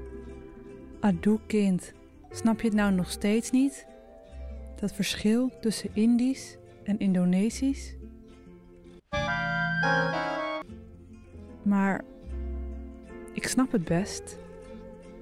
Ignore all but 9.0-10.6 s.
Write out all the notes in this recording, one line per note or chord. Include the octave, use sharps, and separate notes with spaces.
F1 E3 D4 D5 G#5 D6
F5 B5 G6
C4 C#4 A#4 G#5
C#4 D#4 E4 F#5 F6
D#4 C#6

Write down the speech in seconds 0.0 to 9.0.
Adoe kind, snap je het nou nog steeds niet? Dat verschil tussen Indisch en Indonesisch?